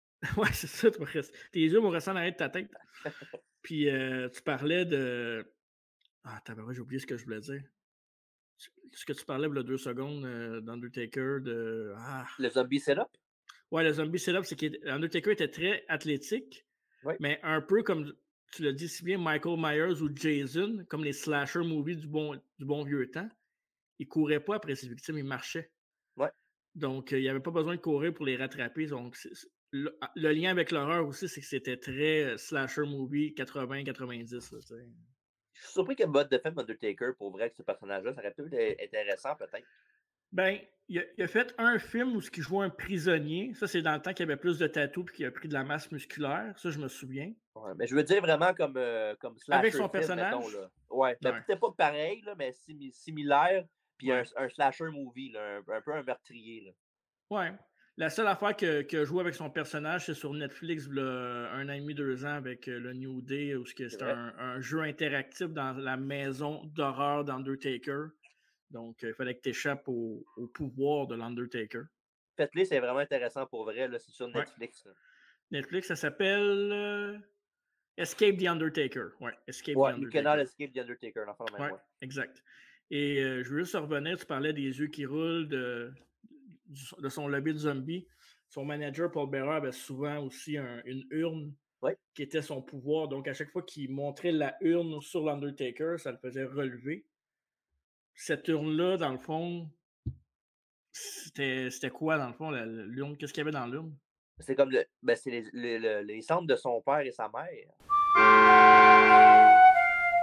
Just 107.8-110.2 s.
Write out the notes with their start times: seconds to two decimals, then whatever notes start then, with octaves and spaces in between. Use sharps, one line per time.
107.90 D6
108.16 A2 F4 G4
108.46 F#5
109.09 F#5
109.74 F5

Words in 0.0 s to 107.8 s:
Ouais, c'est ça, tu vas rester- tes yeux vont rester en arrière de ta tête. Puis euh, tu parlais de. Ah, t'as j'ai oublié ce que je voulais dire. Ce que tu parlais il y a deux secondes euh, d'Undertaker, de. Ah. Le zombie setup? Ouais, le zombie setup, c'est qu'Undertaker était très athlétique, Ouais. mais un peu comme tu l'as dit si bien, Michael Myers ou Jason, comme les slasher movies du bon, du bon vieux temps, il courait pas après ses victimes, il marchait. Ouais. Donc, euh, il n'y avait pas besoin de courir pour les rattraper. Donc, le, ah, le lien avec l'horreur aussi, c'est que c'était très euh, slasher movie 80-90. là, tu sais. Je suis surpris que mode de Undertaker, pour vrai, que ce personnage-là, ça aurait pu être intéressant peut-être. Ben, il a, il a fait un film où il jouait un prisonnier. Ça, c'est dans le temps qu'il y avait plus de tatous et qu'il a pris de la masse musculaire. Ça, je me souviens. Ouais, mais je veux dire vraiment comme, euh, comme slasher Avec son film, personnage? mettons, là. Ouais, ben, Ouais. peut-être pas pareil, là, mais simi- similaire. Puis Ouais. un, un slasher movie, là, un, un peu un meurtrier. Là. Ouais. La seule affaire que- qu'il a joué avec son personnage, c'est sur Netflix, un an et demi, deux ans, avec euh, le New Day, où ce que C'est un jeu interactif dans la maison d'horreur d'Undertaker. Donc, il fallait que tu échappes au, au pouvoir de l'Undertaker. Faites-les, c'est vraiment intéressant pour vrai. C'est sur. Netflix. Netflix, ça s'appelle euh, Escape the Undertaker. Ouais, Escape Ouais, the You Undertaker. Cannot Escape the Undertaker. Même Ouais, exact. Et euh, je veux juste revenir, tu parlais des yeux qui roulent, de, de son lobby de zombie. Son manager, Paul Bearer, avait souvent aussi un- une urne Ouais. qui était son pouvoir. Donc, à chaque fois qu'il montrait la urne sur l'Undertaker, ça le faisait relever. Cette urne-là, dans le fond, c'était quoi, dans le fond, l'urne? Qu'est-ce qu'il y avait dans l'urne? C'est comme le, ben, c'est les, les, de son père et sa mère.